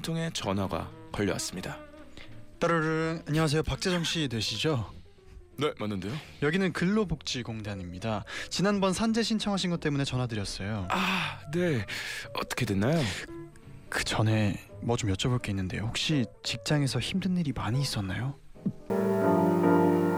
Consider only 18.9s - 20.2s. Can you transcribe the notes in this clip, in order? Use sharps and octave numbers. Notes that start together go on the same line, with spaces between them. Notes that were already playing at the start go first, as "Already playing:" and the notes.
Already playing: A2 G3 A#4
G2 F3
G2 F3 A#4